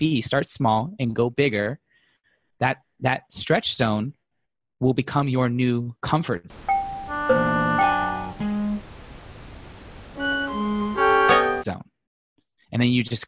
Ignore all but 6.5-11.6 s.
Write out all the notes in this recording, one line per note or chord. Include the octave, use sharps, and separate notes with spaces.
G5
D4
E2 A#2 C5
F#2 F#4 G5 G#5
G#3
C#4 F#6
G#3 C6
C#4 G4 A4 G5
B3 C#5 D#5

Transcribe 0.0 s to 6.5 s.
be start small and go bigger that that stretch zone will become your new comfort